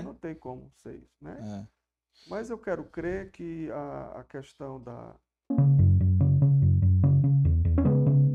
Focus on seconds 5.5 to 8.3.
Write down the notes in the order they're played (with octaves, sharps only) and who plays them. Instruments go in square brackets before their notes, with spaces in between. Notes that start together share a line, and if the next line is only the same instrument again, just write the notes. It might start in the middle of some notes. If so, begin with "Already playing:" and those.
Already playing: [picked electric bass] A#3 C#4
C#3
F#2
F#2
C#3
C#3
F#2
F#2
C#3
C#3
E2
E2
C#4
C#3 G#3 B3
C#3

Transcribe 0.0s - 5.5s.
não tem como ser isso, né? É. Mas eu quero crer que a, a questão da,